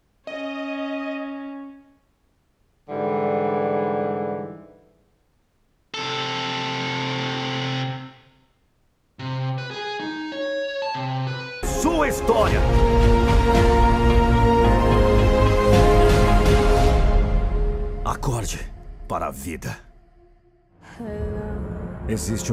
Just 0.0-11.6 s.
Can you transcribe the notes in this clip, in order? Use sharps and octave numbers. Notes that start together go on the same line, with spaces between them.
C#4 D#5
G#2 D3 E3 G3
C3 A4
C3
B4
G#4
D#4
C#5
A5
C3
B4